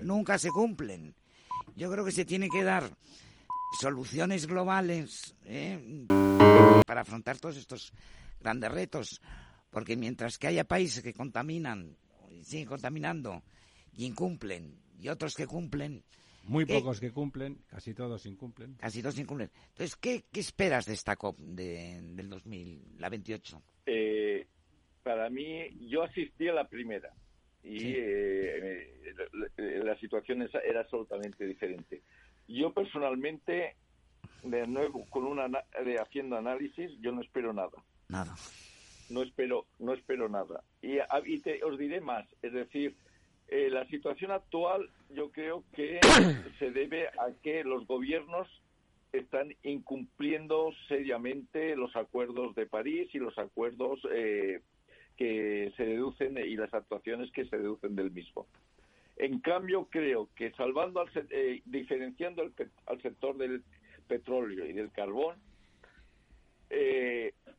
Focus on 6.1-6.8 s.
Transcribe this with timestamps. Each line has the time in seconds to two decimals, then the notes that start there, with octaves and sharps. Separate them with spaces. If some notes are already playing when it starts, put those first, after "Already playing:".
Already playing: G2
6.40 G#2
6.56 A2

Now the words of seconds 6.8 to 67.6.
para afrontar todos estos grandes retos, porque mientras que haya países que contaminan y siguen contaminando y incumplen y otros que cumplen, muy pocos que cumplen, casi todos incumplen. Casi todos incumplen. Entonces, ¿qué, qué esperas de esta COP de, del 2000, la 28? Eh, para mí, yo asistí a la primera y eh, la, situación era absolutamente diferente. Yo personalmente, de nuevo, con una de haciendo análisis, yo no espero nada. Nada. No espero, no espero nada. Y, y te, os diré más, es decir, eh, la situación actual yo creo que se debe a que los gobiernos están incumpliendo seriamente los acuerdos de París y los acuerdos eh, que se deducen y las actuaciones que se deducen del mismo. En cambio, creo que salvando al, eh, diferenciando al sector del petróleo y del carbón, eh,